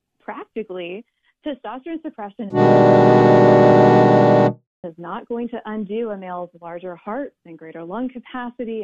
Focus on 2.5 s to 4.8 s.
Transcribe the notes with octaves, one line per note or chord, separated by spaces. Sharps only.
B2 D#3 G3 G#3 D4 F#4